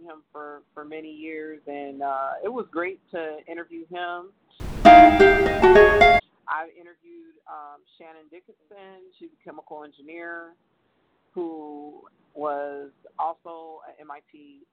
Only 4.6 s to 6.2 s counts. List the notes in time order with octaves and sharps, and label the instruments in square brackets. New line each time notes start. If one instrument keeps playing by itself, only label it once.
[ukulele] D#4 E4 F5 G5
G4 F5
D#5
F#4 A5
G#4 C#5 D#5
F5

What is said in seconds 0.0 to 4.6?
him for for many years, and uh, it was great to interview him.